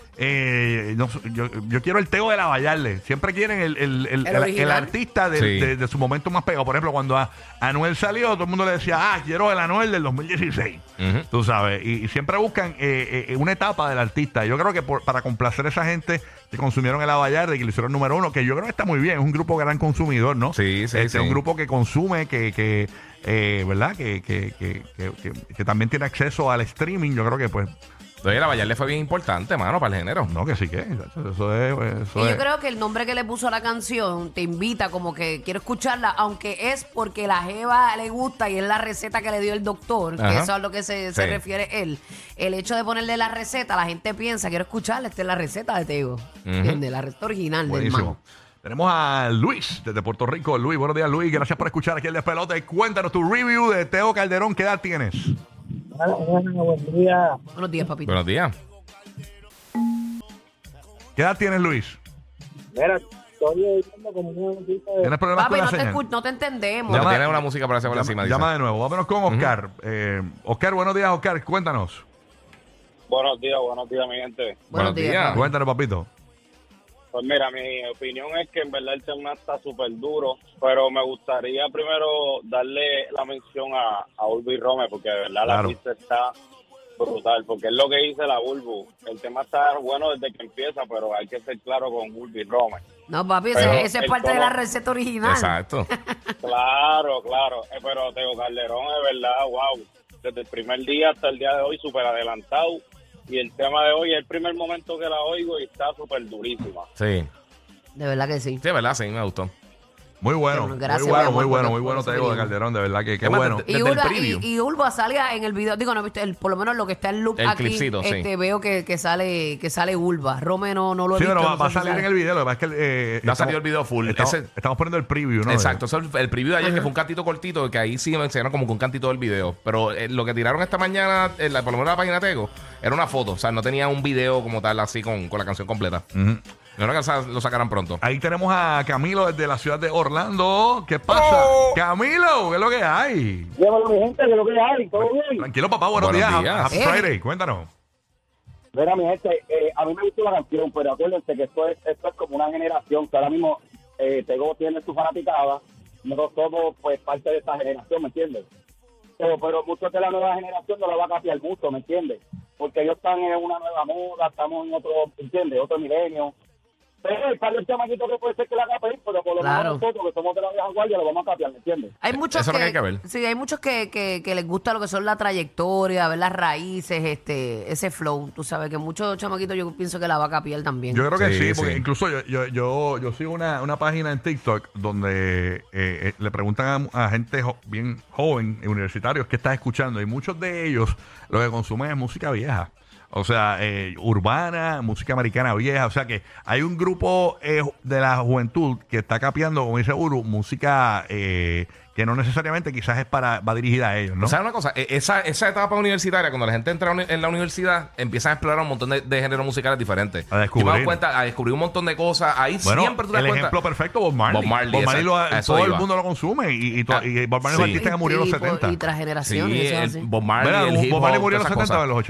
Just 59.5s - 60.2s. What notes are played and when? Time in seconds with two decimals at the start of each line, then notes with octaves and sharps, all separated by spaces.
59.75 A#3